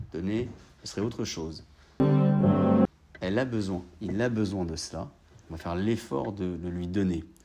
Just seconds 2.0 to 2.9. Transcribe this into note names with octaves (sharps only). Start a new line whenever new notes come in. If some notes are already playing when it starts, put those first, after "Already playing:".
Already playing: D3 G3 C4
G2 F#3 A3 C4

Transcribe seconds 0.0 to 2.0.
donner, ce serait autre chose?